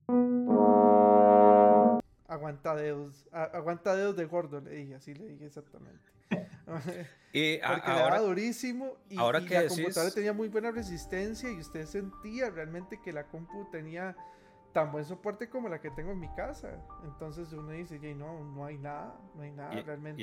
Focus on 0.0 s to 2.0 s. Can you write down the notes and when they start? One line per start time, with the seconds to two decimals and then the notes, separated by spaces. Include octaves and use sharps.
0.09 B3
0.49 G#2 A#3
1.71 A3
1.81 A#3